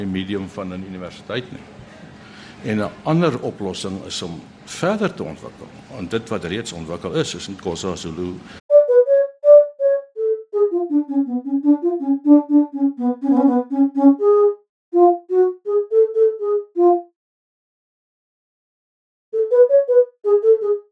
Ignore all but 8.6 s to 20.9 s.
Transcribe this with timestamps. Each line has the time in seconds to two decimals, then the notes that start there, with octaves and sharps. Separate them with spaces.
8.69 D5
8.88 B4
9.06 C#5
9.43 D5
9.79 C#5
10.16 A4
10.53 G#4
10.71 F4
10.89 D4
11.08 C#4
11.26 B3
11.44 C#4
11.63 D4
11.82 F4
11.99 C#4
12.24 D4
12.49 D4
12.72 C#4
12.97 B3
13.22 C#4
13.29 B3
13.36 C#4
13.46 B3
13.70 C#4
13.95 C#4
14.19 G#4
14.93 F4
15.29 F#4
15.65 G#4
15.90 A4
16.14 A4
16.39 G#4
16.76 F4
19.32 A4
19.50 B4
19.69 C#5
19.87 B4
20.24 G#4
20.42 A4
20.61 G#4